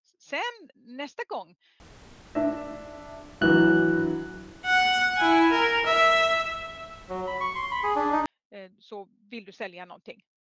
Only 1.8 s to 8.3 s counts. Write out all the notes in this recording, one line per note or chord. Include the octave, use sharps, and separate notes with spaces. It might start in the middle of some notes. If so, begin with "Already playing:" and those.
D4 E5
G#1 E3 F#3 D4 E4 F#6
F#5
E4 G#5
A#4
E5
F#3
B5
C#6
C6
B5
G#4
D4
D#4